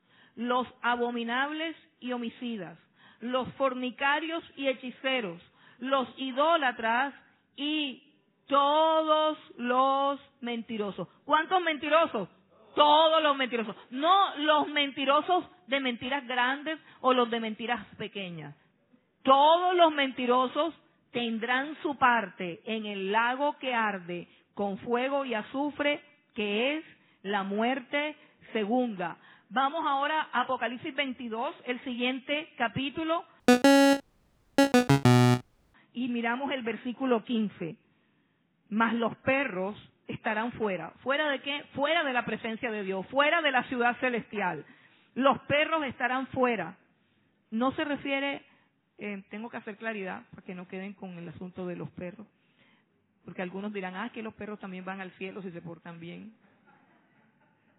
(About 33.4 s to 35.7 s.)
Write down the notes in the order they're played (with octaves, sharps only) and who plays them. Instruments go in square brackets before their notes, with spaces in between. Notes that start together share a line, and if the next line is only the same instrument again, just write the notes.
[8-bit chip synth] B3
C#4
C#4
B3
C#3
B2